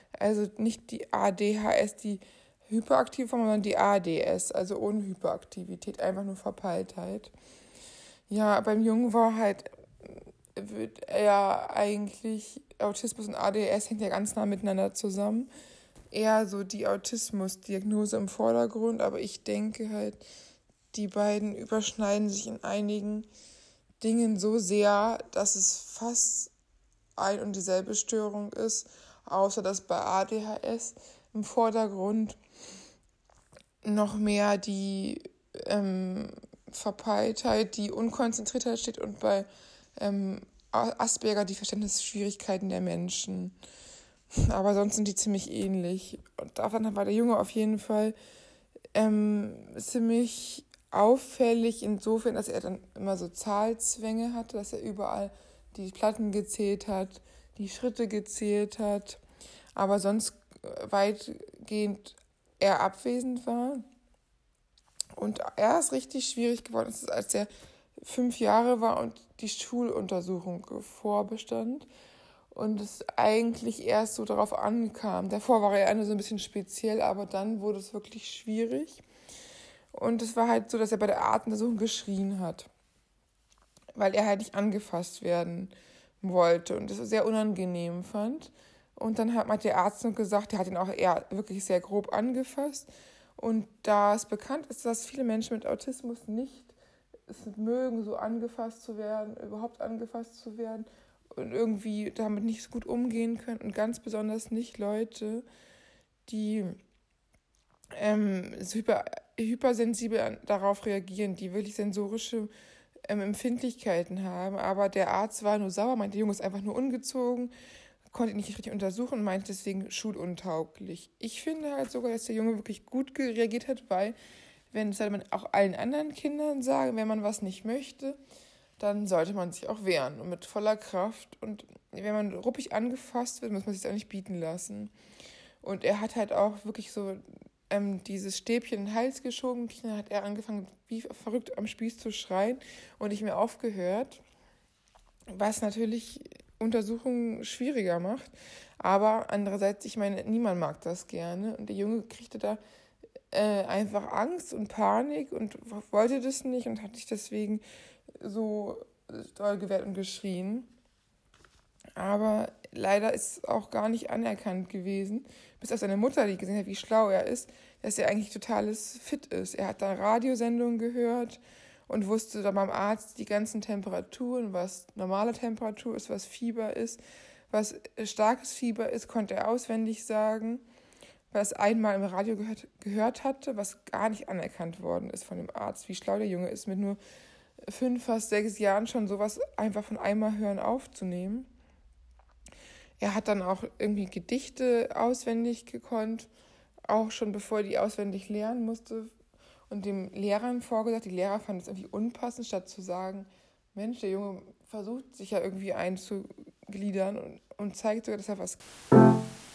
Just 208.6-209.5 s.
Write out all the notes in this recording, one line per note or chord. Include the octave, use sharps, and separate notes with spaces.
C3 F3 A3 A4